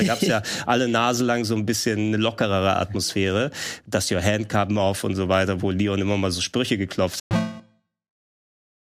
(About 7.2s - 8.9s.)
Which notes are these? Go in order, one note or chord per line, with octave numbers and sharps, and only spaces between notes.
A2 F3 A3